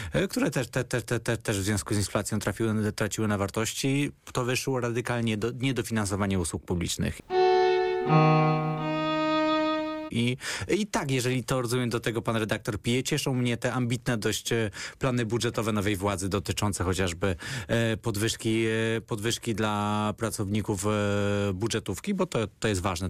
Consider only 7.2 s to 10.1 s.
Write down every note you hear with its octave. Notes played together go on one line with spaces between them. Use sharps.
F#4 A4
D#3 B3
D#4